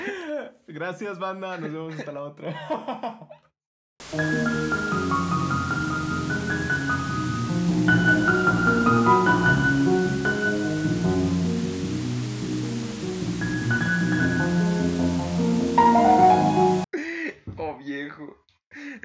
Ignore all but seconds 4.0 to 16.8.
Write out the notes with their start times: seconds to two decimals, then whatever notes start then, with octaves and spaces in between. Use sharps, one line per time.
4.13 D#3
4.19 G#6
4.32 A#3
4.46 F6
4.52 D#2
4.72 G#3 F6
4.92 F#2 D#6
5.11 F3 C#6
5.31 F#1 D#6
5.50 F1 F6
5.71 D#2 F6
5.90 D#3 D#6
6.10 F1
6.30 G#3 F#6
6.50 D#2 G#6
6.69 C#3 F#6
6.89 F1 D#6
7.09 B1
7.28 A#2
7.49 F3
7.68 B1
7.88 A#1 F#6
8.08 G#2 F#6
8.28 F#3 F6
8.47 A#1 F6
8.66 A#3 F6
8.86 A#2 D#6
9.06 F#3 B5
9.26 A#1 F#6
9.46 C#2 F#6
9.66 C#3
9.86 F#3
10.05 C#2
10.25 G#3 F#6
10.45 G#2
10.64 D#3
10.84 A#1
11.04 F#2
11.24 F3
11.43 A#3
11.63 F#2
11.83 B1
12.03 B2
12.23 G#3
12.42 B1
12.62 A#3
12.81 G#2
13.02 F#3
13.21 A#1
13.41 B1 G#6
13.61 A#2
13.71 F#6
13.80 F3 G#6
14.01 B1
14.12 G#6
14.20 F2 F#6
14.39 F3
14.60 G#3
14.79 F2
14.99 F2
15.19 F3
15.38 A#3
15.58 F2
15.78 A#3 A#5
15.95 G#2 F5
16.04 F#5
16.18 F#3 F#5
16.30 G#5
16.37 G#1
16.56 F#3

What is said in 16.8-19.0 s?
Oh, viejo.